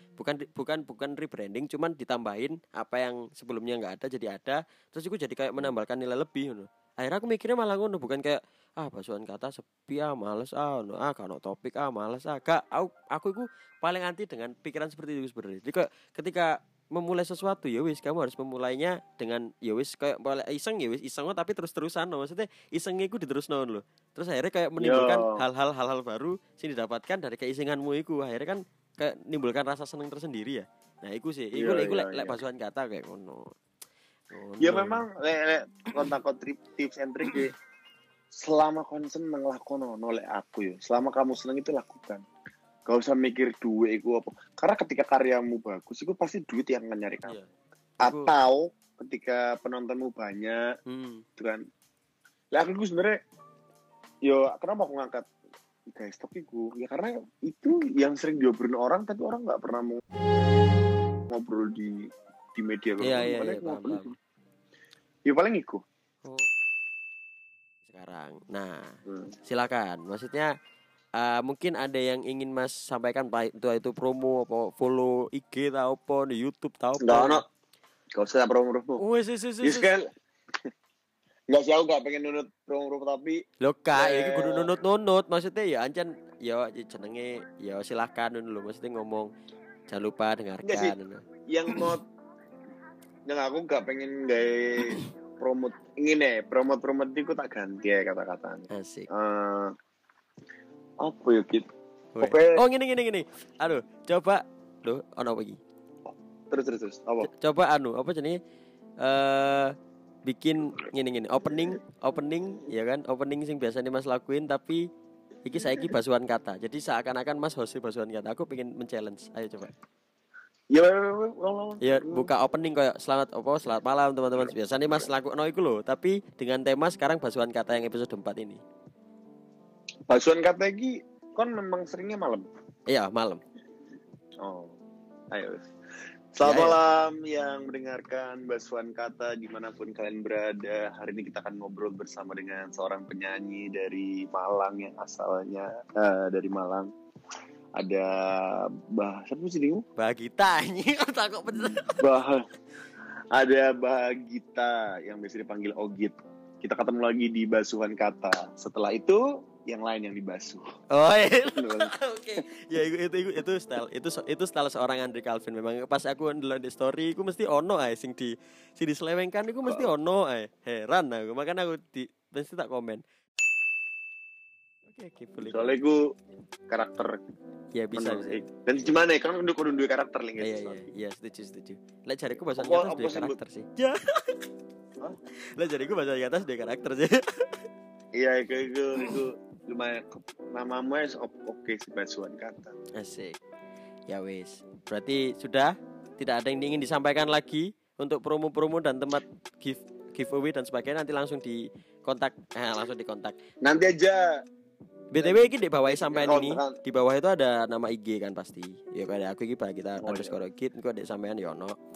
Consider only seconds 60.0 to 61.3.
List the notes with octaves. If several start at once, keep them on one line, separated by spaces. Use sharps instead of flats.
G2 F3 G#4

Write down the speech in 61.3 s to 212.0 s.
ngobrol di di media Iya, iya, Paling iya, ngobrol itu. ya paling iku Oh. sekarang nah Hmm. silakan maksudnya eh, mungkin ada yang ingin mas sampaikan baik itu itu promo apa follow IG tau apa di YouTube tau apa Enggak ono. Gak usah promo-promo. wes wes wes Yes kan. Enggak sih aku gak pengen nunut promo-promo tapi lo kak Eh. ini kudu nunut nunut maksudnya ya ancan ya jenenge ya silakan dulu maksudnya ngomong jangan lupa Enggak sih. dengarkan yang mau yang aku gak pengen gaya promote ingin nih promote promote itu tak ganti ya kata-katanya. asik Eh apa ya. Weh. Oke. oh gini gini gini. Aduh coba lo ono apa lagi Terus terus terus. Apa? Coba anu apa jenenge? Eh bikin gini gini opening opening ya kan? Opening sing biasanya mas lakuin tapi iki saiki basuhan kata. Jadi seakan-akan mas host basuhan kata. Aku pengen men-challenge. Ayo coba. Ya, ya buka opening kayak selamat apa selamat malam teman-teman. Biasanya mas laku no iku loh tapi dengan tema sekarang basuhan kata yang episode 4 ini Basuhan kata iki kon memang seringnya malam. iya malam Oh, ayo. Selamat Ya, ya. malam yang mendengarkan Basuhan Kata di mana pun kalian berada. Hari ini kita akan ngobrol bersama dengan seorang penyanyi dari Malang yang asalnya eh, dari Malang. Ada bah siapa sih Dingu? bagi tanya takut bener Bah ada Bahagita yang biasa dipanggil Ogit. Kita ketemu lagi di Basuhan Kata. Setelah itu yang lain yang dibasuh. oh iya Oke, ya itu, itu itu style itu itu style seorang Andre Calvin memang pas aku ndelok di story aku mesti ono ae sing di sing diselewengkan iku mesti ono ae. Heran aku makanya aku di mesti tak komen. Oke oke boleh. Soalnya gue karakter ya bisa bisa. menarik. Dan gimana ya? Kan udah kudu dua karakter nih Iya iya iya setuju setuju. Lah jariku bahasa Apa- atas Bu? karakter sih. Ya. Lah jariku bahasa atas dia karakter sih. Iya, itu itu itu lumayan namamu ya oke okay, sih basuhan kata Asik. Ya wis. Berarti sudah tidak ada yang ingin disampaikan lagi untuk promo-promo dan tempat give giveaway dan sebagainya nanti langsung di kontak eh langsung di kontak. nanti aja BTW ini di bawah sampean ini di bawah itu ada nama IG kan pasti. Ya kayak aku iki Pak, kita Oh, underscore kit kok ada sampean Yono.